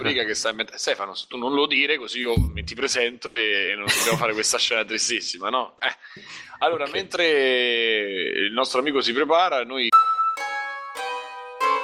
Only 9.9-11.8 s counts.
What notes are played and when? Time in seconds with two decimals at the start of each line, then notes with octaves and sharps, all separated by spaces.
9.92 E6
10.37 C#5 G#5
10.95 B4 D#5 G5
11.61 C#4 A4 B4 C5